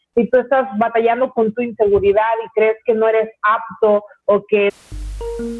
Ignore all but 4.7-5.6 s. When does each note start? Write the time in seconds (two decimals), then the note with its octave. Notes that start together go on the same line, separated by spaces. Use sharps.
4.92 G1
5.21 A#4
5.39 A#3